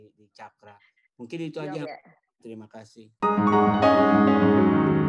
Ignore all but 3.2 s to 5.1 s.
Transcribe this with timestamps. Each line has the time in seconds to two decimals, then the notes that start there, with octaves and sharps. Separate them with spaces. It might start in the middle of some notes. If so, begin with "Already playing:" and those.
3.22 G#3 A#5 D#6
3.38 G#2
3.47 C#6
3.52 G#3 F#5 A#5
3.67 G#2
3.74 F#5
3.82 C#4 D#5 G#5
3.97 G#3
4.12 G#2
4.27 C#4
4.42 G#2
4.57 F#3
4.72 D#3
4.87 F#3